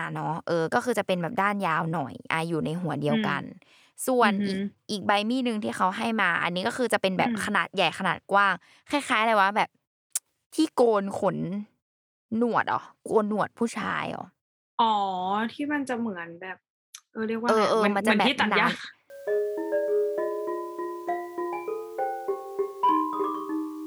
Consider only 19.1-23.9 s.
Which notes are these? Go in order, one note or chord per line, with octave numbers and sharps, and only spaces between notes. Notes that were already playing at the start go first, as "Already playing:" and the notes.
Already playing: C#5
G#4 D#5
E4
D5
G#4
F4 D#5
F4
F4
F4 F5
F4
G#5
A4
C5 G5
G4
G4
B5
D#4 C6
D#6
G4 D6
C#6
D#4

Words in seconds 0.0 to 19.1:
เนาะเออ ก็คือจะเป็นแบบด้านยาวหน่อยอะอยู่ในหัวเดียวกันส่วนอือหือีอกอีกใบมีดหนึ่งที่เขาให้มา อันนี้ก็คือจะเป็นแบบอืมขนาดใหญ่ขนาดกว้างคล้ายๆอะไรวะแบบที่โกนขนหนวดเหรอโกนหนวดผู้ชายเหรออ๋อที่มันจะเหมือนแบบเออเรียกว่าเออเออหมันจะเหแบบที่ตัดหญ้าหนา